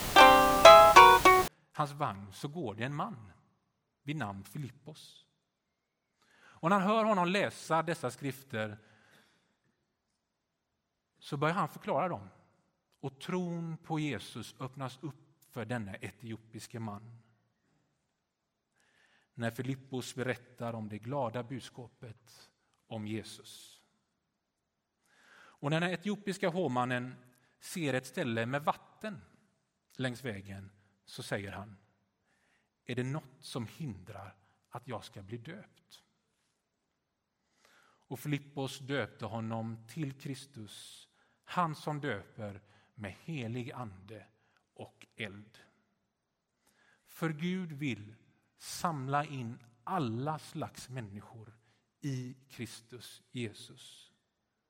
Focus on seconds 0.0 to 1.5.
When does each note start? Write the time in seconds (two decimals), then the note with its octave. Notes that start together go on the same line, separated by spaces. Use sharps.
0.16 C4 D4 G4
0.65 G#3 G#4 E5
0.96 F#4 A#4 B4
1.25 F#4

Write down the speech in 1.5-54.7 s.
hans vagn så går det en man vid namn Filippos. Och när han hör honom läsa dessa skrifter så börjar han förklara dem. Och tron på Jesus öppnas upp för denna etiopiske man. När Filippos berättar om det glada budskapet om Jesus. Och när den etiopiska hovmannen ser ett ställe med vatten längs vägen så säger han Är det något som hindrar att jag ska bli döpt? Och Filippos döpte honom till Kristus, han som döper med helig ande och eld. För Gud vill samla in alla slags människor i Kristus Jesus.